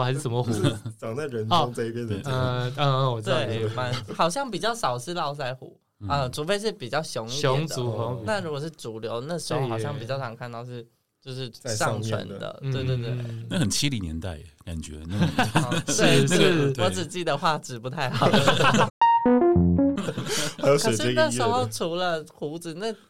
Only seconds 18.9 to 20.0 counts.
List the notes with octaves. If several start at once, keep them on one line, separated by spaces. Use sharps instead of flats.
A#5
B3
F4
F2
C#4